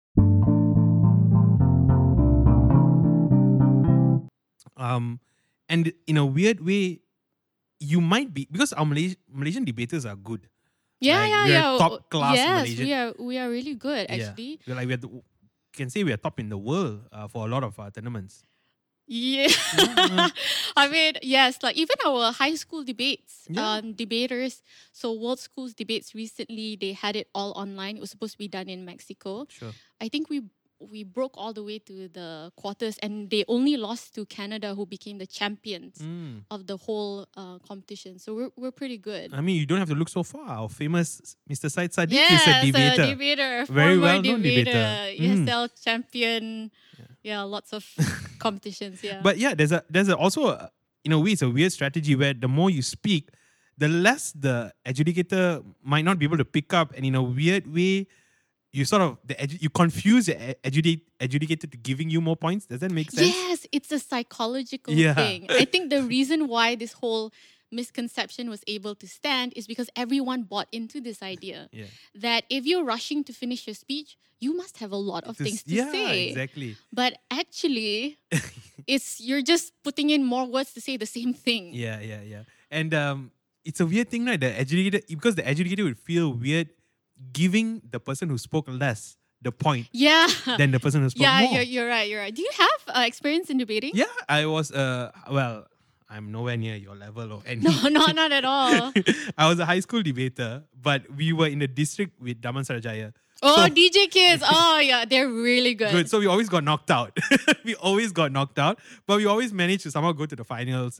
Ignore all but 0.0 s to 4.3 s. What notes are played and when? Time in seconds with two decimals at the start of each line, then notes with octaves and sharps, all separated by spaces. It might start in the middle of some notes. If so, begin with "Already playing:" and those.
0.17 G2 F3 A3 D4
0.46 A2 E3 A3 D4
0.74 A2 E3 A3 D4
1.03 A2 E3 G3
1.31 A2 E3 G3
1.60 F2 C3 F3 A#3
1.88 F2 C3 F3 A#3
2.17 C2 A#2 A3 D4
2.45 C2 A#2 A3 D4
2.73 C3 E3 A3 D4
3.02 C3 E3 A3 D4
3.30 C3 G3 D4
3.59 C3 G3 D4
3.87 C3 E3 G3 C4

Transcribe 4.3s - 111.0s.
Um, and in a weird way, you might be because our Malaysian, Malaysian debaters are good. yeah Like, yeah yeah top class yes Malaysian- we are we are really good actually Yeah. We're like we're the, can say we're top in the world uh, for a lot of uh, tournaments. Yeah. I mean, yes, like even our high school debates, Yeah. um, debaters. So World Schools debates recently, they had it all online. It was supposed to be done in Mexico. Sure. I think we we broke all the way to the quarters, and they only lost to Canada, who became the champions Mm. of the whole uh, competition. So we're we're pretty good. I mean, you don't have to look so far. Our famous Mr. Syed Saddiq Yes, is a debater. debater, Very well-known debater, debater. Mm. ESL champion. Yeah. Lots of competitions. Yeah, But yeah, there's a there's a, also a, in a way it's a weird strategy where the more you speak, the less the adjudicator might not be able to pick up, and in a weird way, you sort of the edu- you confuse the adjudicate adjudicator to giving you more points. Does that make sense? Yes, it's a psychological Yeah. thing. I think the reason why this whole misconception was able to stand is because everyone bought into this idea Yeah. that if you're rushing to finish your speech, you must have a lot of To things to yeah, say. exactly. But actually, it's you're just putting in more words to say the same thing. Yeah, yeah, yeah. And um, it's a weird thing, right? The adjudicator because the adjudicator would feel weird giving the person who spoke less the point Yeah. than the person who spoke yeah, more. you're, you're right. You're right. Do you have uh, experience in debating? Yeah, I was uh well, I'm nowhere near your level or any. No, not not at all. I was a high school debater, but we were in the district with Damansara Jaya. Oh, So- DJ kids. Oh, yeah, they're really good. Good. So we always got knocked out. we always got knocked out, but we always managed to somehow go to the finals,